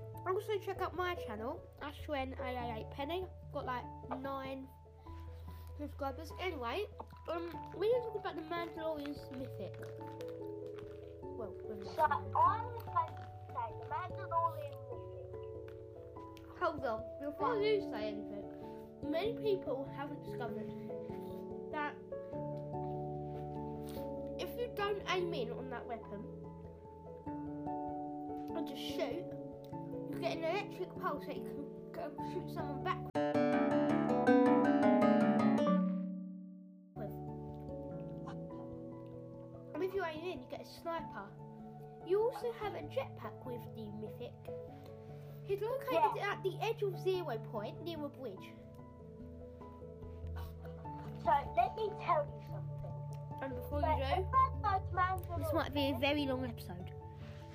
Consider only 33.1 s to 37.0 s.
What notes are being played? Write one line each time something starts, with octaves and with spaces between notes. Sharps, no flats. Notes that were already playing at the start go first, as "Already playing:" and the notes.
D3 D4
D3 B3
D2 C#4
D3 D4
D2 E4
B3 D4
B3 C#4
D2 D4
D3 C#4
G#3 B3
D3 A3
D2 G#3
C#3 A3
D4
F#3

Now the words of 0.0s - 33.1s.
Also check out my channel, Ashwin AA8 Penny. Got like nine subscribers. Anyway, um, we're gonna talk about the Mandalorian's mythic. Well, we're So not. I was going to say the Mandalorian mythic. hold on before you say anything. Many people haven't discovered that if you don't aim in on that weapon and just shoot, you get an electric pulse that you can go shoot someone back with.